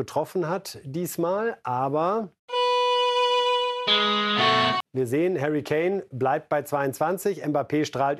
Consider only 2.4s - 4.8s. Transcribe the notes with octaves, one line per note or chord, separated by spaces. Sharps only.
B4
G#3
B2 A3 F#4